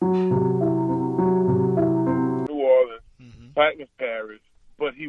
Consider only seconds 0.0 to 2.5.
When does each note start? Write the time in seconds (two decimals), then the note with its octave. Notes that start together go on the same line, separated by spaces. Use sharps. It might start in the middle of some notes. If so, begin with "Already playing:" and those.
0.01 F#3
0.31 C3
0.61 E4
0.89 C4
1.18 F#3
1.48 C3
1.77 E4
2.06 C4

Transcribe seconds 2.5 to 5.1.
New Orleans, mm-hmm. Parish, but he